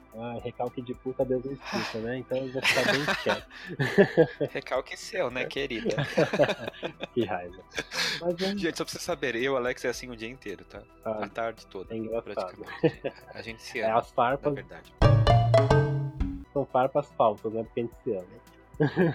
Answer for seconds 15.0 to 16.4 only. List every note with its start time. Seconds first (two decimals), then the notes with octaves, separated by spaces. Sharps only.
15.02 A2 C#3 D#4 C#5 D5
15.27 A#2 E4 D5 F5
15.54 C#3 E5
15.70 C#3 D#4 A4
16.20 C#4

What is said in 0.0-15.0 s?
Ah, recalque de puta Deus escuta, né? Então eu vou ficar bem quieto. recalque seu, né, querida? que raiva. Mas, Gente, só pra você saber, eu Alex é assim o dia inteiro, tá? A tarde toda. É engraçado. Praticamente. A gente se é, ama. É, as farpas verdade.